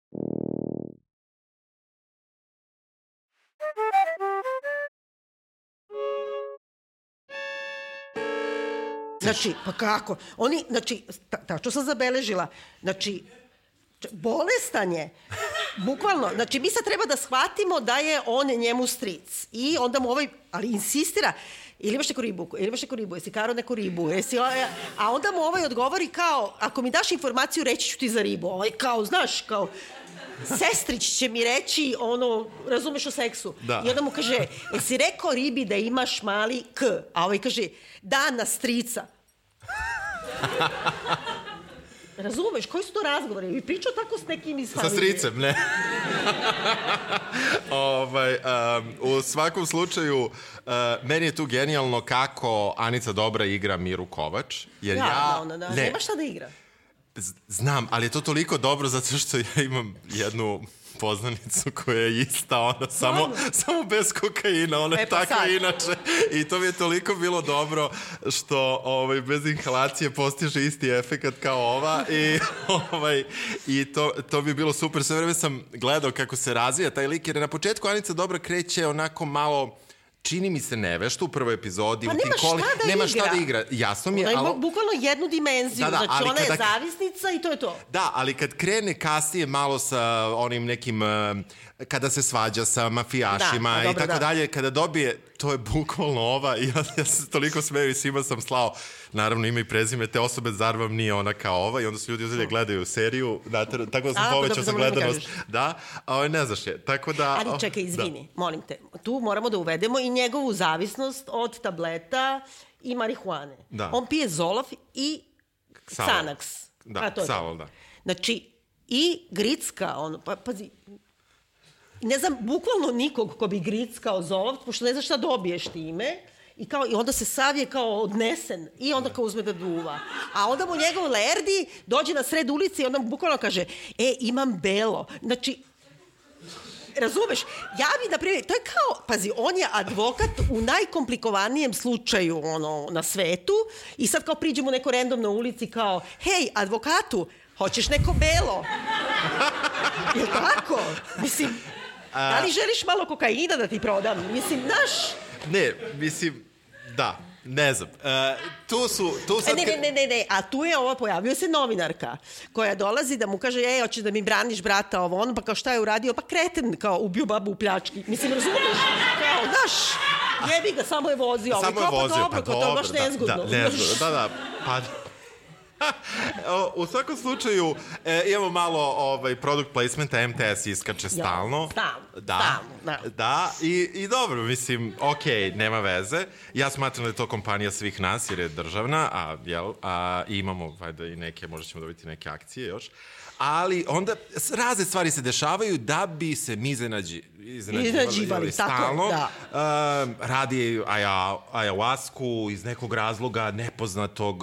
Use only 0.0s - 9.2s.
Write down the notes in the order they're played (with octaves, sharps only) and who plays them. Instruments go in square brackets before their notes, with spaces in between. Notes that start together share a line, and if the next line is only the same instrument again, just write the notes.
[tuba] D#1
[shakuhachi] D#5
A4
G5
E5
G4
C5
D5
[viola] G#4 C#5
[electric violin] C#5 A5
[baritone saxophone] A#3 [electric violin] D4 C#5 [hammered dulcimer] A4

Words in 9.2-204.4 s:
Znači, pa kako? Oni, znači, ta, tačno sam zabeležila, znači, bolestan je. Bukvalno, znači mi sad treba da shvatimo da je on njemu stric. I onda mu ovaj, ali insistira, ili imaš neku ribu, ili imaš neku ribu, jesi karo neku ribu, jesi, a onda mu ovaj odgovori kao, ako mi daš informaciju, reći ću ti za ribu. Ovaj kao, znaš, kao, sestrić će mi reći, ono, razumeš o seksu. Da. I onda mu kaže, jesi rekao ribi da imaš mali k? A ovaj kaže, da, na strica. Razumeš, koji su to razgovori? I pričao tako s nekim iz Sa familije. stricem, ne. ovaj, um, u svakom slučaju, uh, meni je tu genijalno kako Anica Dobra igra Miru Kovač. Jer ja, Ja, da, ona, da. Nema šta da igra. Znam, ali je to toliko dobro zato što ja imam jednu poznanicu koja je ista, ona samo, samo bez kokaina, ona je E, pa takva sad. inače. I to mi je toliko bilo dobro što ovaj, bez inhalacije postiže isti efekat kao ova i, ovaj, i to, to bi bilo super. Sve vreme sam gledao kako se razvija taj lik, jer na početku Anica Dobra kreće onako malo čini mi se nevešto u prvoj epizodi. Pa u tim nema šta koli- da nema igra. šta da igra. Jasno mi je, Ona ima ali... bukvalno jednu dimenziju. Da, da, znači, ona je kada- zavisnica i to je to. Da, ali kad krene kasnije malo sa onim nekim, eh, kada se svađa sa mafijašima Da, i tako da. dalje, kada dobije to je bukvalno ova i ja, ja se toliko smeju i svima sam slao, naravno ima i prezime te osobe, zar vam nije ona kao ova i onda su ljudi uzeli gledaju seriju, da, tako da sam A, pa povećao sa da gledanost. Da, a ovaj ne znaš je, tako da... Ali čekaj, izvini, da. molim te. Tu moramo da uvedemo i njegovu zavisnost od tableta i marihuane. Da. On pije Zolof i. Xanax. Da. Xalol, da. Znači, i gricka, ono, pa, pazi, ne znam, bukvalno nikog ko bi grickao Zolof, pošto ne zna šta dobiješ time, I, kao, I onda se sav je kao odnesen i onda kao uzme da duva. A onda mu njegov lerdi dođe na sred ulici i onda mu bukvalno kaže, e, imam belo. Znači, razumeš, ja bi, na primjer, to je kao, pazi, on je advokat u najkomplikovannijem slučaju ono, na svetu i sad kao priđemo neko random na ulici kao, hej, advokatu, hoćeš neko belo? Je tako? Mislim, da li želiš malo kokaina da ti prodam? Mislim, znaš, Ne, mislim, da, ne znam. E, tu su, tu sad... E, ne, ne, ne, ne, ne, a tu je ova, pojavio se novinarka koja dolazi da mu kaže, ej, hoćeš da mi braniš brata ovo, on, pa kao šta je uradio, pa kreten, kao ubio babu u pljački. Mislim, razumiješ? Kao, znaš, jebi ga, samo je vozio. Samo je pa vozio, dobro, pa dobro, baš nezgodno. Da, da, nezgodno, da, da, pa... U svakom slučaju, e, imamo malo ovaj, product placementa, MTS iskače stalno. stalno, Da, stalno, da. da i, i dobro, mislim, ok, nema veze. Ja smatram da je to kompanija svih nas, jer je državna, a, jel, a imamo, valjda, i neke, možda ćemo dobiti neke akcije još. Ali onda razne stvari se dešavaju da bi se mi iznenađi, Iznenađivali, jel, tako stalno. da. Um, radi aja, ayahuasku iz nekog razloga nepoznatog.